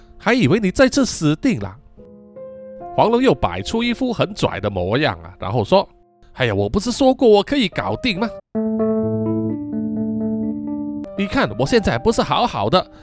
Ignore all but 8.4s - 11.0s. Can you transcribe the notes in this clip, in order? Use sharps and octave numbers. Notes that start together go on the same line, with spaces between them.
A3
A3
A2
E4
D4
A3
A3
A3
D4
D4